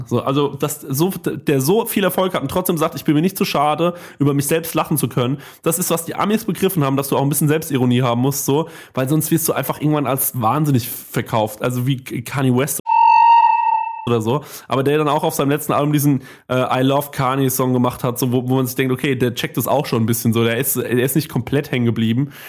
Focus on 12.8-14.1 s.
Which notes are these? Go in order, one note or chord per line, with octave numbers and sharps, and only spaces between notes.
A5 A#5